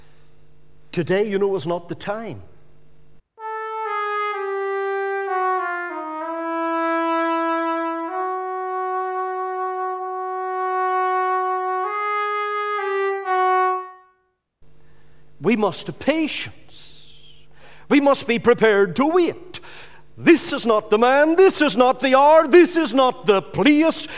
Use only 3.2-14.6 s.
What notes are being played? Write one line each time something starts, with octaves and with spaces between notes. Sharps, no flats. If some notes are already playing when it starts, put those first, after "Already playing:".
A4
G#4
G4
F#4
F4
D#4
E4
F#4
F#4
G#4
G4
F#4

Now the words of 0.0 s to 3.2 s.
Today, you know, is not the time.